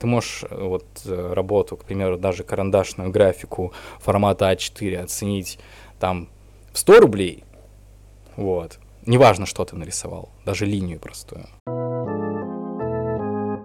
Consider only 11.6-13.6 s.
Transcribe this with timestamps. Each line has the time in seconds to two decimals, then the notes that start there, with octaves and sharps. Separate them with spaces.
11.67 B2 B3 E4
12.04 G#2 F3 G#3 D4 A4
12.42 F3 G#3 C4
12.79 E2 B2 A3 E4 A4
13.17 G#2 G#3 C4 G#4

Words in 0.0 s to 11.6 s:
Ты можешь э, вот э, работу, к примеру, даже карандашную графику формата А4 оценить там в 100 рублей, вот. Неважно, что ты нарисовал, даже линию простую.